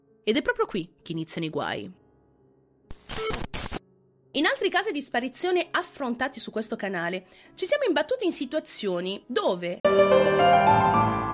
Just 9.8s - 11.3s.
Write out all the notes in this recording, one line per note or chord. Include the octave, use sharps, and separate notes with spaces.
G3 D5
D5
D#3 C5
D5
G2 F5
G5
A1 A5
C6
A2 D6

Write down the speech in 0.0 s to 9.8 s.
Ed è proprio qui che iniziano i guai. In altri casi di sparizione affrontati su questo canale, ci siamo imbattuti in situazioni dove